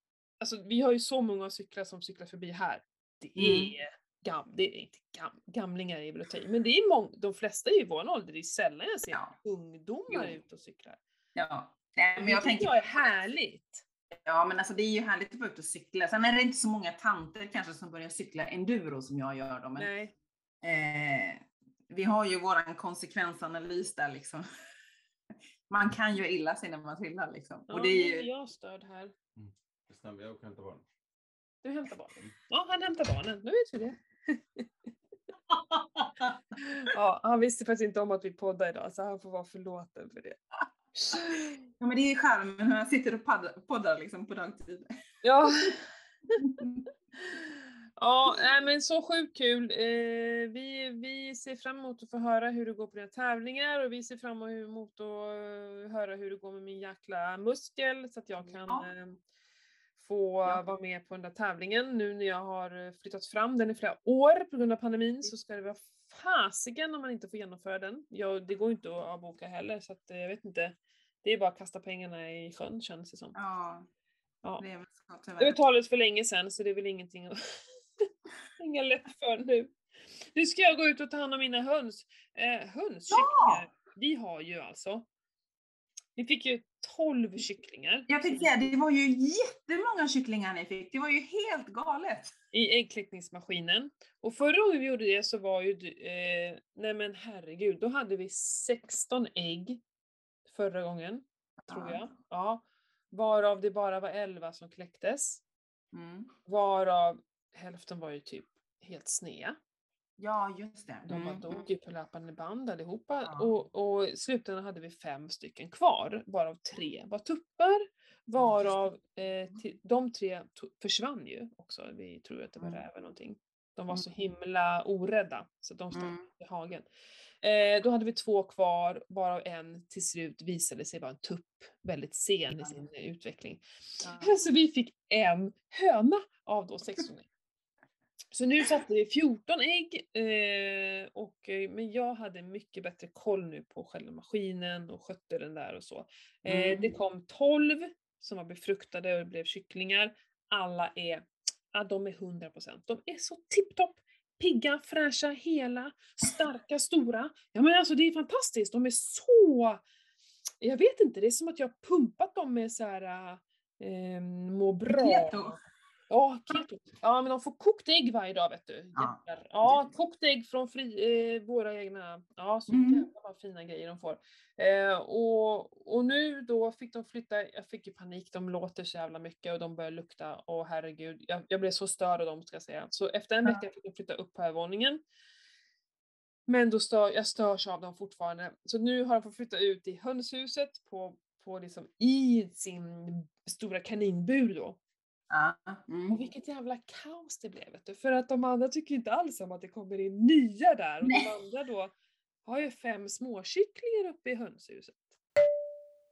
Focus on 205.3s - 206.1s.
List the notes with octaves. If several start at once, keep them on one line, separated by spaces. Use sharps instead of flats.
D5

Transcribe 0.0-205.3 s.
Alltså vi har ju så många cyklar som cyklar förbi här. Det Mm. är, gam, det är inte gam, gamlingar väl att i, men det är många, de flesta är i vår ålder. Det är sällan jag ser Ja. ungdomar Jo. ute och cyklar. Ja. Nej, men det jag tycker tänker jag är härligt. Ja, men alltså det är ju härligt att vara ute och cykla. Sen är det inte så många tanter kanske som börjar cykla enduro som jag gör då. Men, Nej. eh, vi har ju våran konsekvensanalys där liksom. Man kan ju illa sig när man trillar liksom. Ja, Och det är ju, jag störd här. Snälla, jag åker och hämtar barn. Du hämtar barnen. Ja, han hämtar barnen. Nu vet vi det. Ja, han visste faktiskt inte om att vi poddar idag så han får vara förlåten för det. ja, men det är ju charmen när man sitter och paddar, poddar liksom på dagtid. Ja. Ja, nej, men så sjukt kul. Eh, vi, vi ser fram emot att få höra hur det går på dina tävlingar och vi ser fram emot att höra hur det går med min jäkla muskel så att jag kan Ja. eh, få Ja. vara med på den där tävlingen. Nu när jag har eh, flyttat fram den i flera år på grund av pandemin så ska det vara fasiken om man inte får genomföra den. Ja, det går inte att avboka heller så att eh, jag vet inte. Det är bara att kasta pengarna i sjön känns det som. Ja, Ja. det är väl så Det tyvärr. betalades för länge sedan så det är väl ingenting att Inga lätt för nu. Nu ska jag gå ut och ta hand om mina höns. Eh, hönskycklingar. Vi har ju alltså, vi fick ju 12 kycklingar Jag tänkte säga, det var ju jättemånga kycklingar ni fick. Det var ju helt galet. i äggkläckningsmaskinen. Och förra gången vi gjorde det så var ju, eh, nej men herregud, då hade vi 16 ägg förra gången, tror Ja. jag. Ja. Varav det bara var 11 som kläcktes. Mm. Varav hälften var ju typ helt snea. Ja, just det. De Mm. dog ju på löpande band allihopa. Ja. Och, och i slutändan hade vi fem stycken kvar, varav tre var tuppar. Varav eh, ti- de tre försvann ju också. Vi tror att det var Mm. räv någonting. De var så Mm. himla orädda så de stack Mm. i hagen. Eh, då hade vi två kvar, varav en till slut visade sig vara en tupp, väldigt sen i sin utveckling. Ja. Så vi fick en höna av då 16 ägg. Så nu satte vi 14 ägg, eh, och, eh, men jag hade mycket bättre koll nu på själva maskinen och skötte den där och så. Eh, Mm. Det kom 12 som var befruktade och blev kycklingar. Alla är, ja, de är 100%. De är så tipptopp! Pigga, fräscha, hela, starka, stora. Ja men alltså det är fantastiskt, de är så... Jag vet inte, det är som att jag pumpat dem med så här eh, må bra. Keto. Ja, keto. Ja, men de får kokt ägg varje dag vet du. Ja. Ja, kokt ägg från fri, eh, våra egna. Ja, så Mm. jävla fina grejer de får. Eh, och, och nu då fick de flytta, jag fick ju panik, de låter så jävla mycket och de börjar lukta. Åh herregud, jag, jag blev så störd av dem ska jag säga. Så efter en Ja. vecka fick de flytta upp på övervåningen. Men då stör, jag störs av dem fortfarande. Så nu har de fått flytta ut i hönshuset på, på liksom i sin stora kaninbur då. Ja. Mm. Och vilket jävla kaos det blev vet du. För att de andra tycker inte alls om att det kommer in nya där. Och de andra då har ju fem småkycklingar uppe i hönshuset.